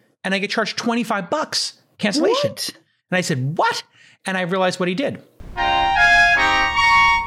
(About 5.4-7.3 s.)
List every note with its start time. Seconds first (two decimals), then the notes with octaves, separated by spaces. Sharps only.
5.57 G#3 C#4 F4 G5 A#5
5.96 F5 G#5
6.36 C4 D#4 G4 A#5 C#6
6.75 A#5 C#6